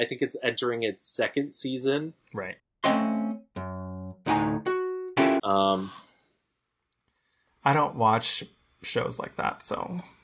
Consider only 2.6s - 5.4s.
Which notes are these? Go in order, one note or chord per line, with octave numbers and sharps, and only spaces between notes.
A3 C4 C#4 D#5 C6
F#2
D2 A2 D#4 F#5 G#5 A#5
F#4
C#4 E4 F4 G4 A4 A#4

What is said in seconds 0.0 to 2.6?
I think it's entering its second season. Right.